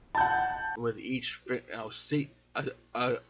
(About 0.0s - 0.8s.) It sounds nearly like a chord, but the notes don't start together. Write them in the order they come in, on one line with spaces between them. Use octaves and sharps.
A5 G6 F#5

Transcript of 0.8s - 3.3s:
with each fi- uh, se- a, a,